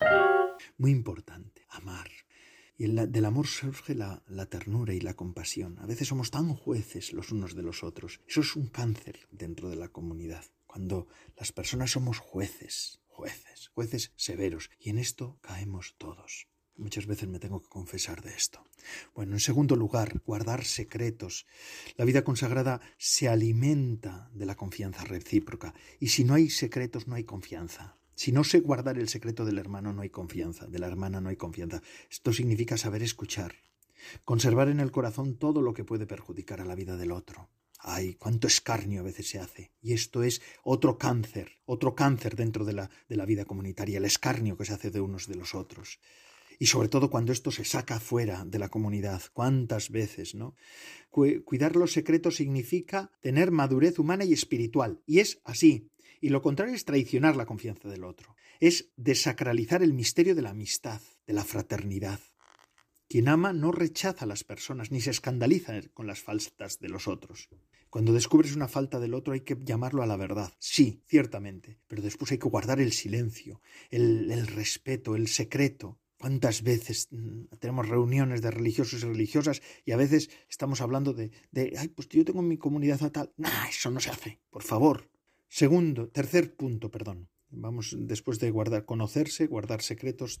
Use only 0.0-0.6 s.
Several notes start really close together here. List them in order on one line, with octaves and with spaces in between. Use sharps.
D#5 F5 G4 F#4 C#5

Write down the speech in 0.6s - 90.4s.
muy, importante, amar. Y del amor surge la, ternura y la compasión. A veces somos tan jueces los unos de los otros. Eso es un cáncer dentro de la comunidad. Cuando las personas somos jueces, jueces, jueces severos. Y en esto caemos todos. Muchas veces me tengo que confesar de esto. Bueno, en segundo lugar, guardar secretos. La vida consagrada se alimenta de la confianza recíproca. Y si no hay secretos, no hay confianza. Si no sé guardar el secreto del hermano, no hay confianza. De la hermana no hay confianza. Esto significa saber escuchar. Conservar en el corazón todo lo que puede perjudicar a la vida del otro. Ay, cuánto escarnio a veces se hace. Y esto es otro cáncer, otro cáncer dentro de la, de la vida comunitaria, el escarnio que se hace de unos de los otros y sobre todo cuando esto se saca fuera de la comunidad. ¿Cuántas veces, no? Cuidar los secretos significa tener madurez humana y espiritual, y es así. Y lo contrario es traicionar la confianza del otro. Es desacralizar el misterio de la amistad, de la fraternidad. Quien ama no rechaza a las personas ni se escandaliza con las faltas de los otros. Cuando descubres una falta del otro hay que llamarlo a la verdad, sí, ciertamente, pero después hay que guardar el silencio, el, el respeto, el secreto, ¿Cuántas veces mm, tenemos reuniones de religiosos y religiosas y a veces estamos hablando de, ay, pues yo tengo mi comunidad tal? Nah, eso no se hace, por favor. Segundo, tercer punto, perdón. Vamos después de guardar, conocerse, guardar secretos.